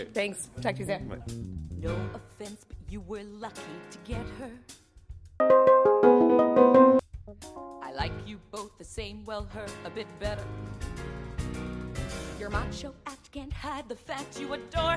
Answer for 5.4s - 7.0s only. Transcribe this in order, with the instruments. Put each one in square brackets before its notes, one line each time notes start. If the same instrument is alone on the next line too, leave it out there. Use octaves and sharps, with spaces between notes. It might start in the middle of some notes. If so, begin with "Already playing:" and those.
Already playing: [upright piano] C4 [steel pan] D#5
[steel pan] C5
C5
G#4
[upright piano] B3 [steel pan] G#4
[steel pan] E4
[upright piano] B3
[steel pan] D#5
[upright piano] B3 [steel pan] C5
[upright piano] C4 [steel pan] C5